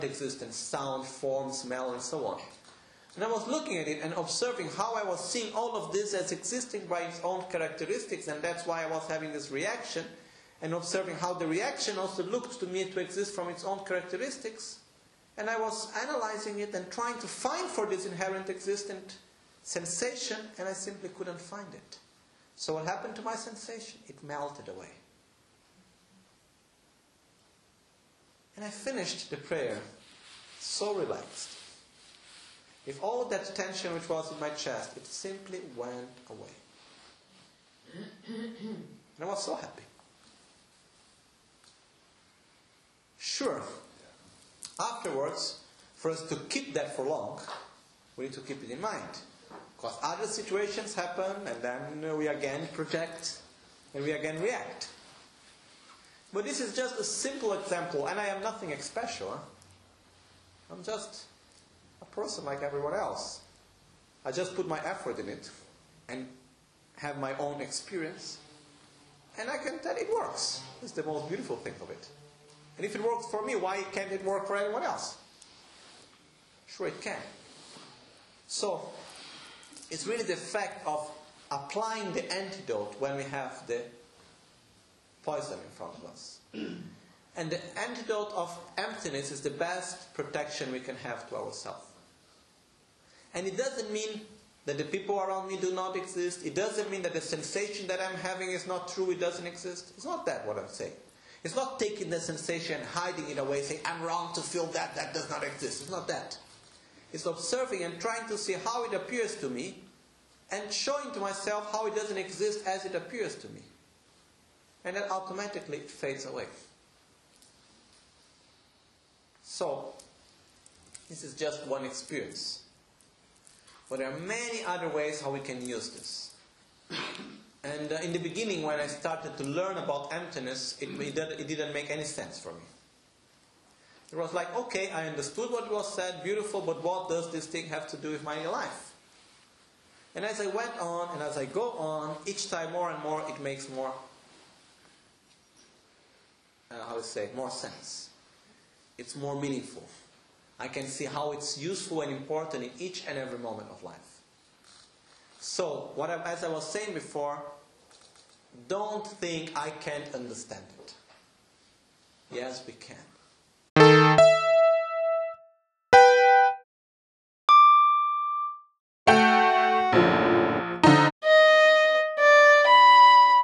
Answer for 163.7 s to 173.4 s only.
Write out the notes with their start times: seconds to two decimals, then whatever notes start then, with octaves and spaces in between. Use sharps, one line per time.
163.76 D#3 A4
164.18 E5
165.93 B4 G5
167.49 D6
169.07 A3 F#4 F#5 G5
169.92 A#1 F#2 A2 D3 F3
170.83 D3 F3 D#4
171.25 D#5
172.19 D5
172.67 B5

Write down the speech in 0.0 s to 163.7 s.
existent sound, form, smell, and so on. And I was looking at it and observing how I was seeing all of this as existing by its own characteristics, and that's why I was having this reaction, and observing how the reaction also looked to me to exist from its own characteristics. And I was analyzing it and trying to find for this inherent existent sensation, and I simply couldn't find it. So, what happened to my sensation? It melted away. And I finished the prayer so relaxed. If all that tension which was in my chest, it simply went away. And I was so happy. Sure, afterwards, for us to keep that for long, we need to keep it in mind. Because other situations happen, and then we again project, and we again react. But this is just a simple example, and I am nothing special. I'm just a person like everyone else. I just put my effort in it and have my own experience, and I can tell it works. It's the most beautiful thing of it. And if it works for me, why can't it work for anyone else? Sure, it can. So, it's really the fact of applying the antidote when we have the poison in front of us. and the antidote of emptiness is the best protection we can have to ourselves. And it doesn't mean that the people around me do not exist. It doesn't mean that the sensation that I'm having is not true, it doesn't exist. It's not that what I'm saying. It's not taking the sensation hiding it away, saying, I'm wrong to feel that, that does not exist. It's not that. It's observing and trying to see how it appears to me and showing to myself how it doesn't exist as it appears to me. And then automatically it fades away. So, this is just one experience. But there are many other ways how we can use this. And uh, in the beginning, when I started to learn about emptiness, it, it, didn't make any sense for me. It was like, okay, I understood what was said, beautiful, but what does this thing have to do with my life? And as I went on and as I go on, each time more and more, it makes more, uh, how to say, more sense. It's more meaningful. I can see how it's useful and important in each and every moment of life. So, what I, as I was saying before, don't think I can't understand it. Yes, we can.